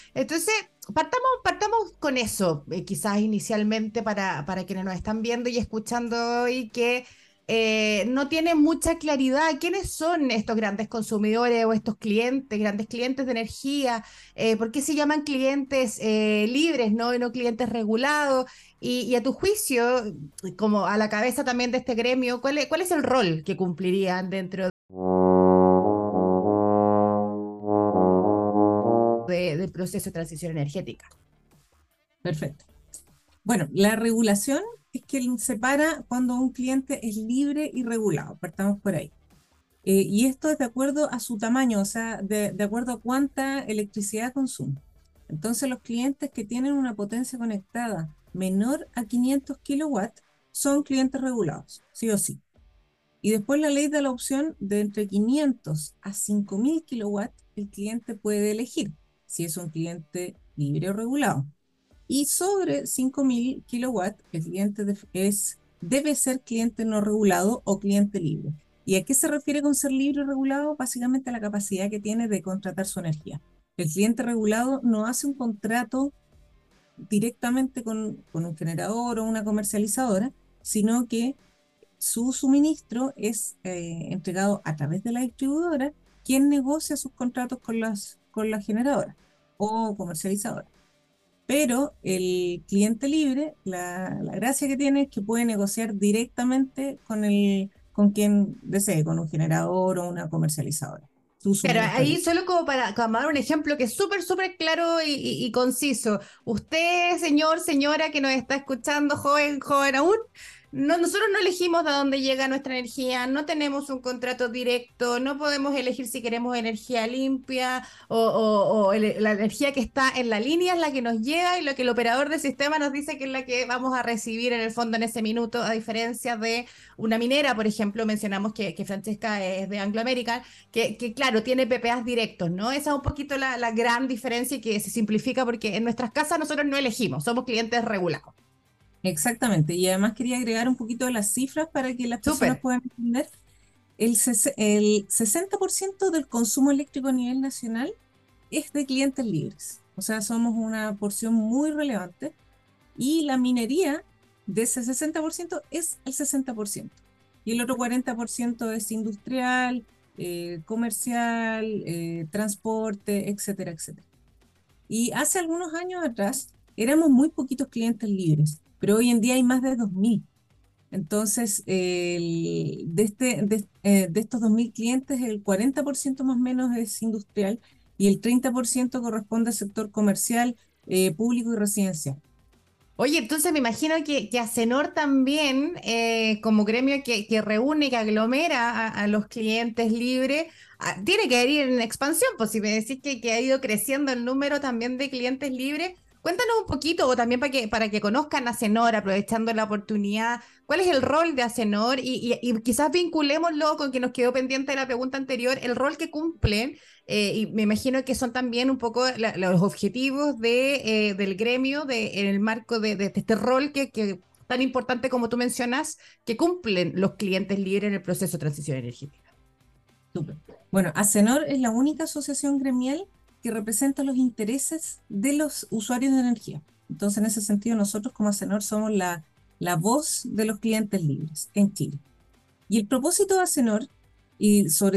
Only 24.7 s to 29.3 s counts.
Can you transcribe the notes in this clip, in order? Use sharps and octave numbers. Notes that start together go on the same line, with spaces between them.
F#2
G#2
F#2
G#2
G#2
F#2
G#2
G#2
A#2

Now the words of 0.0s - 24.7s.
Entonces, partamos, partamos con eso, eh, quizás inicialmente para, para quienes nos están viendo y escuchando hoy que eh, no tienen mucha claridad quiénes son estos grandes consumidores o estos clientes, grandes clientes de energía, por qué se llaman clientes libres, ¿no? Y no clientes regulados. Y, a tu juicio, como a la cabeza también de este gremio, ¿cuál es, cuál es el rol que cumplirían dentro